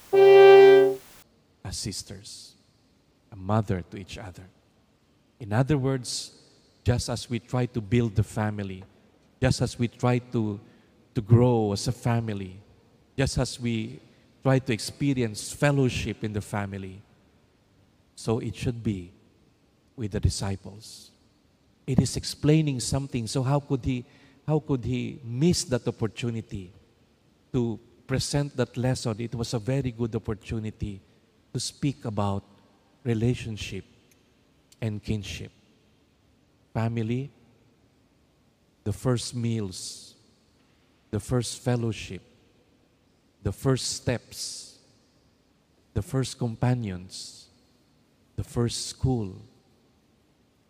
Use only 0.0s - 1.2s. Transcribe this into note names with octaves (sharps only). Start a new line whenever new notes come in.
C#3 C#4 G4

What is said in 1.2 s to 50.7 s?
as sisters, a mother to each other. In other words, just as we try to build the family, just as we try to, to grow as a family, just as we try to experience fellowship in the family, so it should be with the disciples. It is explaining something. So how could he how could he miss that opportunity to present that lesson? It was a very good opportunity to speak about relationship and kinship. Family, the first meals, the first fellowship, the first steps, the first companions, the first school,